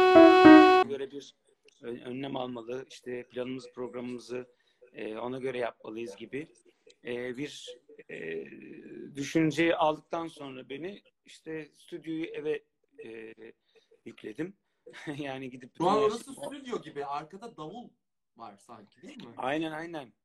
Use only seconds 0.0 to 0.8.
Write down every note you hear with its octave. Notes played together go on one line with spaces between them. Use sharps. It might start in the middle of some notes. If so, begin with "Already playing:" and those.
Already playing: F#4
E4
D#4